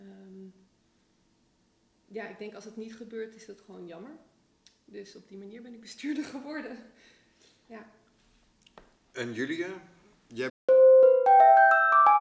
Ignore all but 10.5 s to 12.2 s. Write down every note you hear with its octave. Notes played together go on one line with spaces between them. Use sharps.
C5
B4
G5
E5
G6
E6
D6
G#5